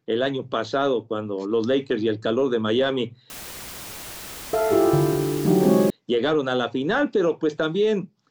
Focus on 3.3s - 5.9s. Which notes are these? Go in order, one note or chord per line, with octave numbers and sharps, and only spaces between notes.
A4 E5 F5
E4 F4 G4 G#4
D3
D3
E3 F#3 A3 D#4 F#4 G4
G#3 C4 G#4 C#5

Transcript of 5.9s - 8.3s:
llegaron a la final, pero pues también